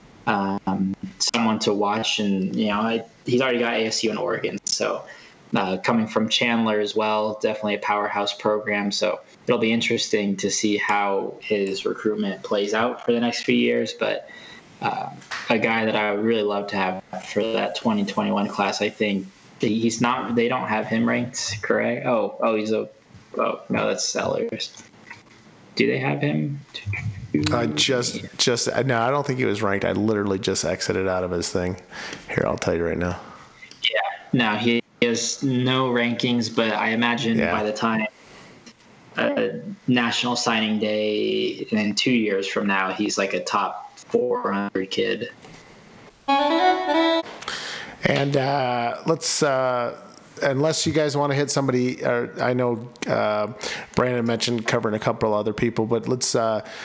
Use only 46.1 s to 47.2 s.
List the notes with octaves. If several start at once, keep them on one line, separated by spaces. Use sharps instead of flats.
C#4
D4
E4
F#4
D4
E4